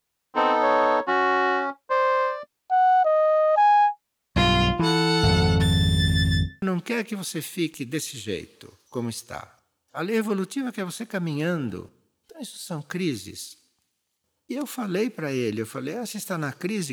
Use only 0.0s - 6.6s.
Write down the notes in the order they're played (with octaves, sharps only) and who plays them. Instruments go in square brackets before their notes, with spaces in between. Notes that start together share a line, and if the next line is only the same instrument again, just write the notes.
[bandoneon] B3 D#4 A4 [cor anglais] C4
[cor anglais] C#5
[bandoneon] C#4 [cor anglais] F#4
[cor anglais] C5 [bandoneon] D5
[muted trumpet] F#5
D#5
G#5
[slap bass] B1 G2 [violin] F4
[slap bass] E3 [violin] A4 F#5
[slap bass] G#1 F2
[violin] A6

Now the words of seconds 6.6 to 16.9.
não quer que você fique desse jeito, como está. A lei evolutiva quer você caminhando. Então, isso são crises. E eu falei para ele, eu falei, ah, você está na crise,